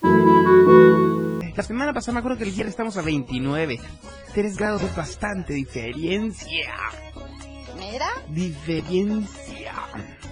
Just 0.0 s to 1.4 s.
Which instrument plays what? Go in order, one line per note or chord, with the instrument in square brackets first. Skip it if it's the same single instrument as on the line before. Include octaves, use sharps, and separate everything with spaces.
[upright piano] F#2 E3 A3 [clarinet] E4
[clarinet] E4
F#4
[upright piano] E3 A3 E4 B4 [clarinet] F#4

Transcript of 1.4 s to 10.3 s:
La semana pasada me acuerdo que el viernes estamos a 29. 3 grados es bastante diferencia. Diferencia.